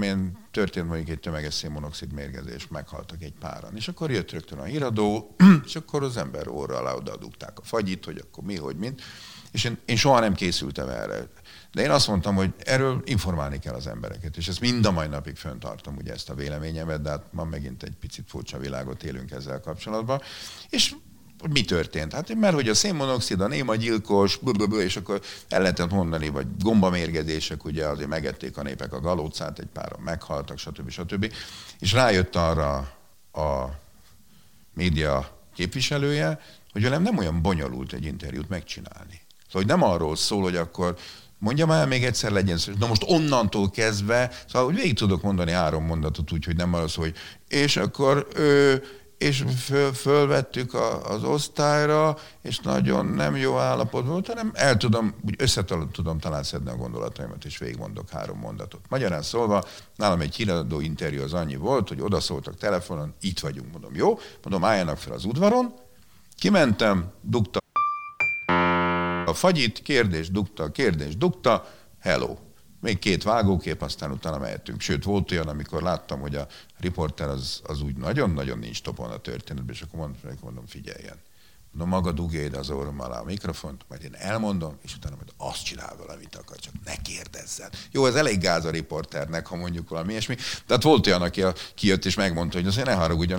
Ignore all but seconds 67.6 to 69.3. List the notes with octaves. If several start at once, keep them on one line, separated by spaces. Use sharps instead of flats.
D6
D7
F2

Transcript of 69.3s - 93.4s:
a fagyit, kérdés, dugta, kérdés, dugta, hello, még két vágókép, aztán utána mehetünk. Sőt, volt olyan, amikor láttam, hogy a riporter az, az úgy nagyon-nagyon nincs topon a történetben, és akkor mondom, figyeljen no maga dugja ide az orrom alá a mikrofont, majd én elmondom, és utána majd azt csinál vele, amit akar, csak ne kérdezzen. Jó, ez elég gáz a riporternek, ha mondjuk valami ilyesmi. Tehát volt olyan, aki kijött és megmondta, hogy azért ne haragudjon,